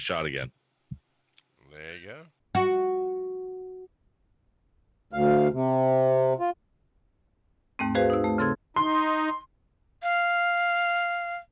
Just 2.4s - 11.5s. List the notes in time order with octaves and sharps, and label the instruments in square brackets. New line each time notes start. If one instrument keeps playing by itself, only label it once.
[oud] F#4
[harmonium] D2 F5
C3
F4
[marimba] D#2 G#2 A3 C4
F#4 G#4 B4 C5 F5
D#4 E6
A3
C#3 C4 A4 C6 E6 G#6
[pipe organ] D#4 [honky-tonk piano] C6
[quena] F5